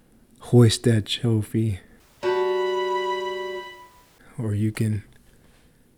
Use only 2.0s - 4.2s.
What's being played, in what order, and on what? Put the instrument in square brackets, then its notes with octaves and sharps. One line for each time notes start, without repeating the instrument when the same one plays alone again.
[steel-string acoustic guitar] G3 F#4 A5 [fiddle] B5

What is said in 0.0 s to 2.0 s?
hoist that trophy